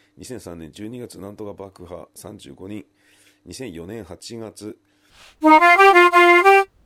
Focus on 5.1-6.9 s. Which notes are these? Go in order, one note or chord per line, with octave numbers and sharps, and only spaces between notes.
D#4
F4
G4
F4
F4
G4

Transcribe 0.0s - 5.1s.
2003年12月、なんとか爆破35人、2004年8月、